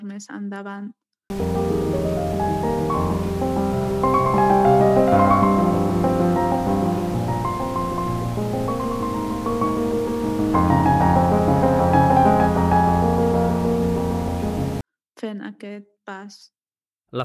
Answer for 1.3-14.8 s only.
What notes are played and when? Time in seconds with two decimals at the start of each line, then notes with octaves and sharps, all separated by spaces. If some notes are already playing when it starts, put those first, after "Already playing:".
Already playing: G3
1.39 F2 A#4
1.54 A#3 G4
1.70 D#3 G#4
1.82 A#4
1.86 D#3
1.93 C#5
2.02 F2 D#5
2.17 F2 F5
2.33 G3
2.40 G#5
2.48 D#3
2.63 A#3 A#5
2.78 D#3 A#5
2.90 C#6
2.94 F2 C6
3.10 G3
3.25 G3
3.41 C4
3.56 G3
3.72 C3
3.88 C3
4.03 C4 C6
4.14 C#6
4.19 C3
4.26 C6
4.34 G3 G#5
4.50 G3 G5
4.64 C3 F5
4.80 G3 D#5
4.96 C4 D#5
5.08 F5
5.12 G2
5.19 C6
5.27 C4 C#6
5.42 G2 C6
5.58 F3
5.73 G2
5.90 F3
6.04 C4
6.20 F3
6.36 F3 A#5
6.52 C4
6.66 G2
6.82 F3
6.97 F3
7.14 A#2
7.28 A#2 A#5
7.44 A#2 C6
7.60 C4 A#5
7.75 F3 C6
7.91 F3
7.98 C6
8.06 A#2
8.21 A#2
8.37 G#3
8.53 C4
8.68 A#3 C#6
8.80 C6
8.83 A#3
8.91 C#6
8.99 G#2 C6
9.14 G#2 A#5
9.30 A#3 C6
9.46 A#3 C#6
9.61 G#2 C#6
9.77 A#3
9.92 A#3
10.07 A#3
10.23 G#2
10.39 G#2
10.54 F2 C6
10.70 C#3 A#5
10.85 C#3 G#5
11.00 F2 A#5
11.16 C4
11.31 G#3
11.48 C#3
11.63 C4
11.79 F2
11.93 C#3 G#5
12.10 C4
12.17 G5
12.25 G#3
12.40 F2 G#5
12.56 F2 A#5
12.71 F2 G#5
12.87 F2
13.02 A#3
13.18 A#3
13.34 F2 F5
13.49 A#3
13.65 A#3
13.80 F2
13.96 F2
14.11 A#3
14.27 F2
14.42 G#3
14.57 C#3